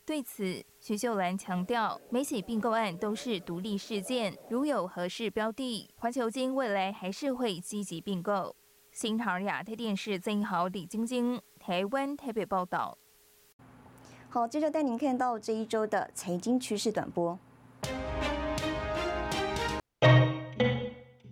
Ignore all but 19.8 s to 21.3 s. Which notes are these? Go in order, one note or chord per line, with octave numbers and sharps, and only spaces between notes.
D#3 C5 D#5 A#5 C#6
B3